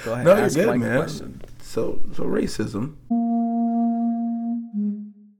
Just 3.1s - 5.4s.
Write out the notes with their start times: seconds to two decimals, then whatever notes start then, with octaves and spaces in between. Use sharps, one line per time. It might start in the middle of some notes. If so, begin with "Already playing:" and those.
Already playing: A#3
4.73 G#3